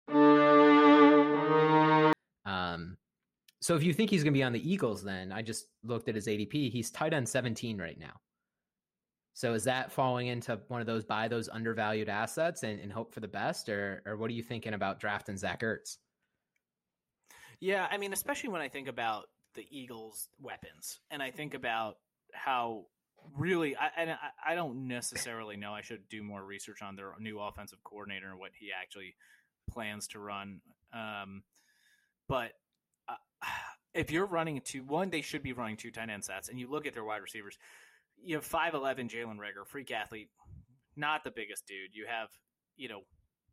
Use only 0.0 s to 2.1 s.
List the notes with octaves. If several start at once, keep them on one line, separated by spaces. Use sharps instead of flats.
D3 D4
D#3 D#4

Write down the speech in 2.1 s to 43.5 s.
Um, so if you think he's going to be on the Eagles, then I just looked at his ADP. He's tight end 17 right now. So is that falling into one of those buy those undervalued assets and, and hope for the best, or or what are you thinking about drafting Zach Ertz? Yeah, I mean, especially when I think about the Eagles' weapons, and I think about how really, I, and I, I don't necessarily know. I should do more research on their new offensive coordinator and what he actually plans to run. Um, but uh, if you're running two, one, they should be running two tight end sets, and you look at their wide receivers you have five eleven Jalen Reagor, freak athlete, not the biggest dude. You have you know